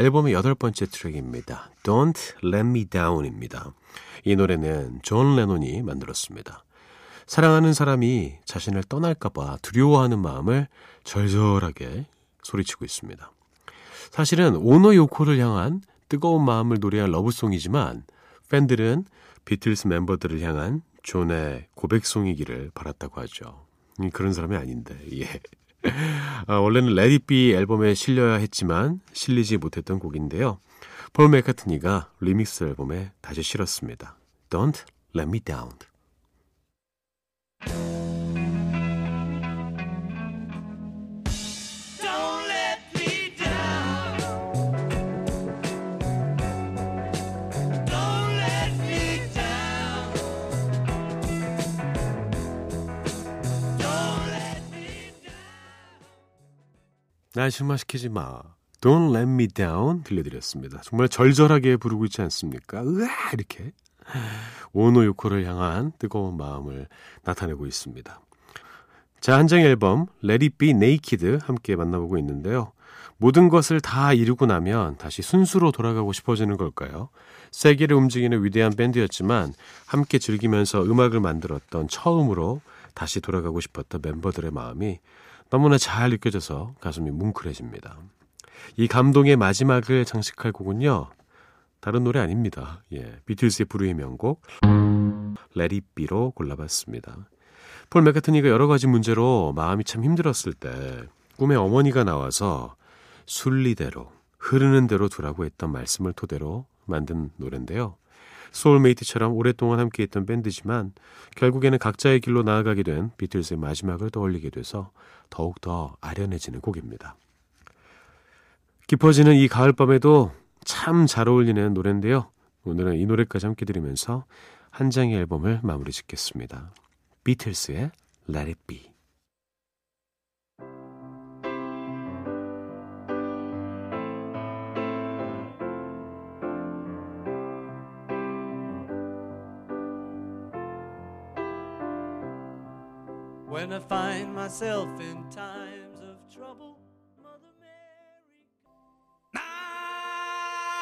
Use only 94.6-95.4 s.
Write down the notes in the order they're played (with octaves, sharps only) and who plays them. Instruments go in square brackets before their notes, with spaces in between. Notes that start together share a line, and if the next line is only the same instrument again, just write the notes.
[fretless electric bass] G#2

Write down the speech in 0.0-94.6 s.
앨범의 여덟 번째 트랙입니다. Don't Let Me Down입니다. 이 노래는 존 레논이 만들었습니다. 사랑하는 사람이 자신을 떠날까봐 두려워하는 마음을 절절하게 소리치고 있습니다. 사실은 오노 요코를 향한 뜨거운 마음을 노래한 러브송이지만 팬들은 비틀스 멤버들을 향한 존의 고백송이기를 바랐다고 하죠. 음, 그런 사람이 아닌데, 예. 아, 원래는 Let It Be 앨범에 실려야 했지만 실리지 못했던 곡인데요. 폴 맥카트니가 리믹스 앨범에 다시 실었습니다. Don't Let Me Down. 날 실망시키지 마. Don't let me down 들려드렸습니다. 정말 절절하게 부르고 있지 않습니까? 으아! 이렇게. 오노 요코를 향한 뜨거운 마음을 나타내고 있습니다. 자, 한 장의 앨범 Let It Be Naked 함께 만나보고 있는데요. 모든 것을 다 이루고 나면 다시 순수로 돌아가고 싶어지는 걸까요? 세계를 움직이는 위대한 밴드였지만 함께 즐기면서 음악을 만들었던 처음으로 다시 돌아가고 싶었던 멤버들의 마음이 너무나 잘 느껴져서 가슴이 뭉클해집니다. 이 감동의 마지막을 장식할 곡은요. 다른 노래 아닙니다. 예, 비틀스의 불후의 명곡